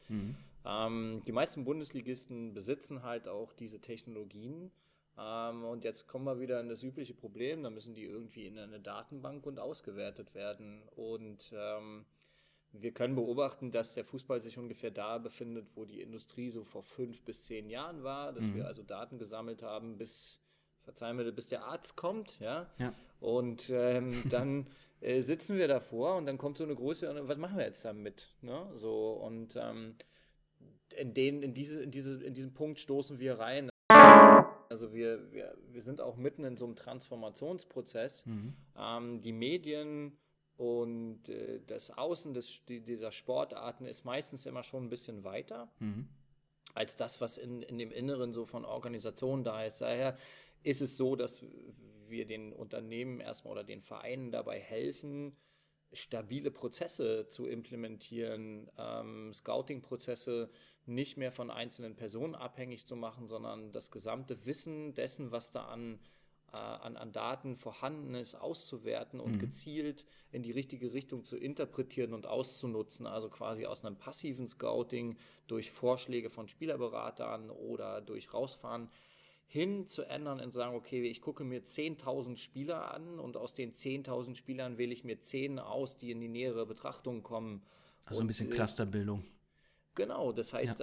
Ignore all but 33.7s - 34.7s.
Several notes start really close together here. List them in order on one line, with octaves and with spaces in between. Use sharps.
A3 D4 C#4 G#3 E4